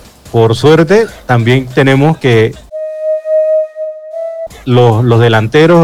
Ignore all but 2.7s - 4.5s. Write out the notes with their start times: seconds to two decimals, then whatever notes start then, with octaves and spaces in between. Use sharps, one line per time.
2.72 D#5
4.12 E5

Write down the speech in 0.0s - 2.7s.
por suerte también tenemos que